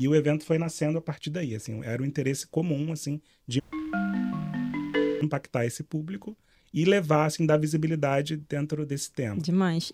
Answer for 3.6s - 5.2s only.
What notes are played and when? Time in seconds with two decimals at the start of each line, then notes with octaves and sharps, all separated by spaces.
3.73 D#4
3.93 G3
4.14 B3
4.33 D#3
4.54 B3
4.74 D4
4.94 D4 A4 B4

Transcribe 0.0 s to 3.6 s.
E o evento foi nascendo a partir daí, assim, era o interesse comum, assim, de